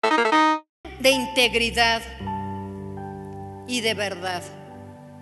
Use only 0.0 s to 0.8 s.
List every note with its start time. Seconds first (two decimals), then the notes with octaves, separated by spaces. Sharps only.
0.03 A3
0.10 D#4
0.17 A#3
0.24 A3
0.32 D#4